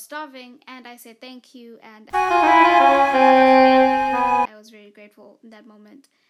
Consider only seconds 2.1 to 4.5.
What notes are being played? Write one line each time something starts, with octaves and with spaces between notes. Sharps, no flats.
F#4 G#5
F4
D#4
E4
F4
C#4
C4
G5
G#5
B3